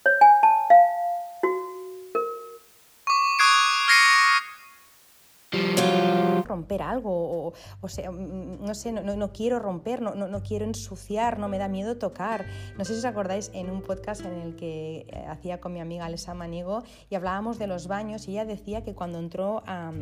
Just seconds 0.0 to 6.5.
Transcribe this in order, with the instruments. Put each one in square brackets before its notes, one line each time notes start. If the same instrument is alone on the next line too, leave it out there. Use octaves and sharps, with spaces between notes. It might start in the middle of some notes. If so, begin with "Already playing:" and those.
[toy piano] C#5
G#5
A5
F5
F#4
A#4
[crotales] C#6 D6
C#6 D#6 F#6 G#6 C7 D7
F6 G#6 A#6 C7 C#7 D#7
[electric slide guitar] F3 G3
[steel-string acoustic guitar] F#3 F4 G4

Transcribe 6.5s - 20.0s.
Romper algo, o, sea, mm, no sé, no, quiero romper, no, no, quiero ensuciar, no me da miedo tocar. No sé si os acordáis en un podcast en el que eh, hacía con mi amiga Alessa Maniego y hablábamos de los baños y ella decía que cuando entró a,